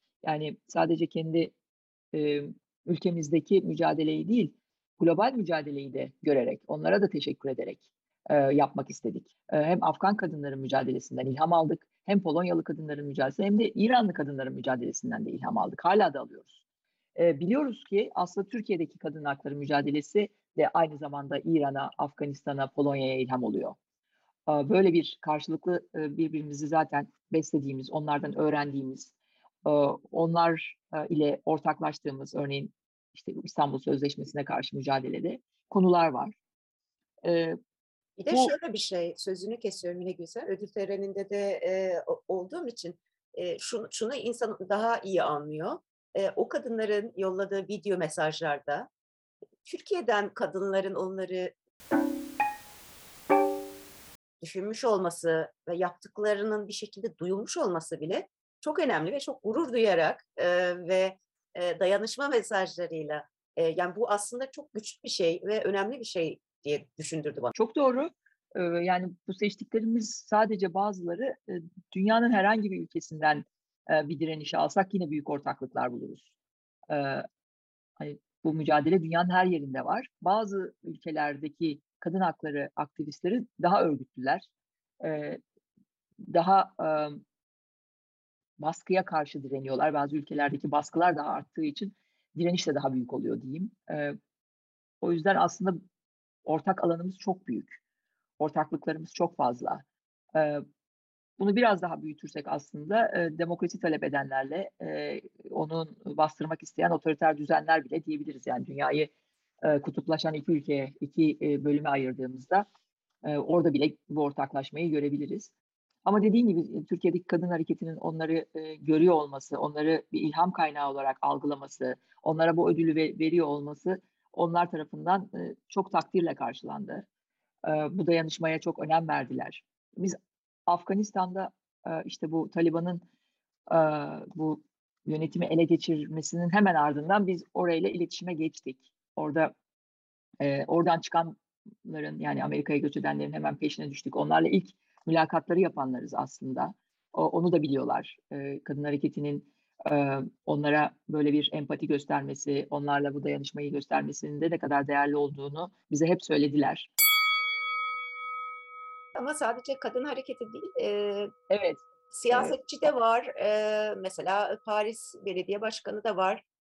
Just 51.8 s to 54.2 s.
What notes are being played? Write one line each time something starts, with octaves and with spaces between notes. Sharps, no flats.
C4 D4 E4 C#5
G#5 A#6
D4 G4 C#5 G5 A5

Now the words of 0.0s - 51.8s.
yani sadece kendi e, ülkemizdeki mücadeleyi değil, global mücadeleyi de görerek, onlara da teşekkür ederek e, yapmak istedik. E, hem Afgan kadınların mücadelesinden ilham aldık, hem Polonyalı kadınların mücadelesi hem de İranlı kadınların mücadelesinden de ilham aldık. Hala da alıyoruz. E, biliyoruz ki aslında Türkiye'deki kadın hakları mücadelesi de aynı zamanda İran'a, Afganistan'a, Polonya'ya ilham oluyor. E, böyle bir karşılıklı e, birbirimizi zaten beslediğimiz, onlardan öğrendiğimiz, onlar ile ortaklaştığımız örneğin işte İstanbul Sözleşmesi'ne karşı mücadelede konular var. Ee, bir de bu, şöyle bir şey, sözünü kesiyorum yine güzel. Ödül töreninde de e, olduğum için e, şunu, şunu insan daha iyi anlıyor. E, o kadınların yolladığı video mesajlarda Türkiye'den kadınların onları